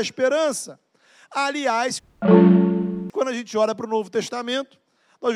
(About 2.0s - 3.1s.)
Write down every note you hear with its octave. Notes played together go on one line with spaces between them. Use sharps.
F#3 G#3 C#4 F4 A4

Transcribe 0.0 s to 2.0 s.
esperança. Aliás,